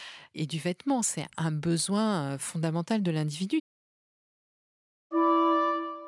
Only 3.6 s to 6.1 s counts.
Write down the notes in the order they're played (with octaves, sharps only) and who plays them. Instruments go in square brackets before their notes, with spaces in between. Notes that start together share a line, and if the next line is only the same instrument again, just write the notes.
[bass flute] E4 [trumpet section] D5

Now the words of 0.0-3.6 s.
et du vêtement. C'est un besoin euh, fondamental de l'individu.